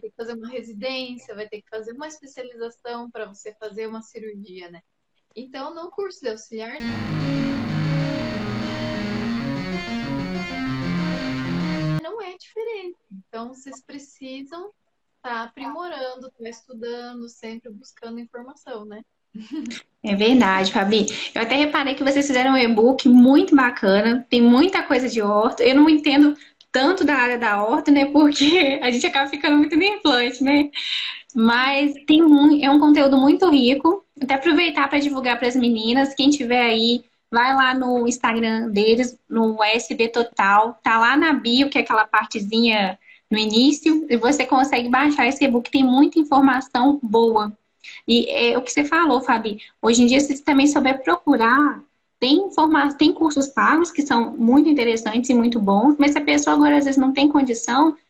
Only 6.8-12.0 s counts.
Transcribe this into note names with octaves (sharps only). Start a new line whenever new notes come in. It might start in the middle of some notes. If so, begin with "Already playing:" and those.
Already playing: A#3
G#2
D#3
C#4
A#3
G#2
D#3
C#4
D#4
A#2
G#3
A#2
D#4
A#2
G#3
A#2
A#3
C#3
F#3
F4
A#3
C#3
F#3
F4
C4
C3
F3
D#4
C4
C3
F3
D#4
D#3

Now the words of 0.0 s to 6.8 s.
ter que fazer uma residência, vai ter que fazer uma especialização para você fazer uma cirurgia, né? Então, no curso de auxiliar